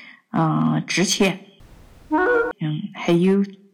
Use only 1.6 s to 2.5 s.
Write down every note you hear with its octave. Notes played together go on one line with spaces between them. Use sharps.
D#4
F#4
B4
A#4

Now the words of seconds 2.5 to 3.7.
嗯，还有